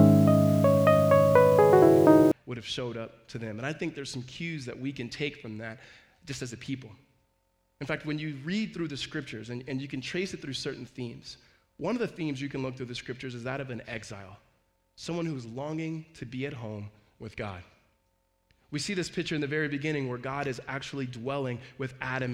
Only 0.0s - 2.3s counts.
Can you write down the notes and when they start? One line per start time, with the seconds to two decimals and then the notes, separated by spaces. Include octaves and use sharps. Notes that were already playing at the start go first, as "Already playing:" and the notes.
Already playing: G#2 D#3 G#3 C#4 E5
0.28 D#5
0.64 C#5
0.87 D#5
1.11 C#5
1.35 B4
1.59 G#4
1.73 F#4
1.82 E4
2.07 D#4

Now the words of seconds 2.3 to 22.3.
would have showed up to them. And I think there's some cues that we can take from that just as a people. In fact, when you read through the scriptures and, and you can trace it through certain themes, one of the themes you can look through the scriptures is that of an exile, someone who is longing to be at home with God. We see this picture in the very beginning where God is actually dwelling with Adam